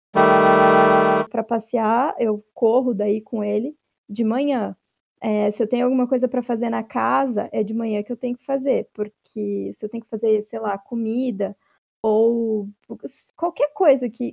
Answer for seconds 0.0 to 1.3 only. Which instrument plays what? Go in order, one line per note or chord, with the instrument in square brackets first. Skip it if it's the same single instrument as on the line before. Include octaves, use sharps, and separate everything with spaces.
[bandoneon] D#3 G3 A3